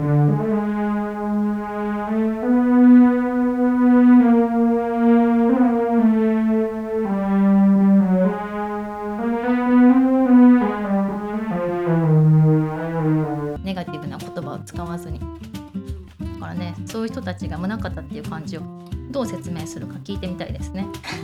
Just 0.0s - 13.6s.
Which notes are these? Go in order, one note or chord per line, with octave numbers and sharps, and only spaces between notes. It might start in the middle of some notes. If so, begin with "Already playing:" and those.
Already playing: D3
G#3
A3
G#3
A3
B3
A#3
C4
B3
A#3
A3
G3
G3
F#3
G#3
A#3
A#3
B3
B3
C4
B3
G#3
G3
G#3
A3
F3
F3
E3
D#3
E3
D#3
D3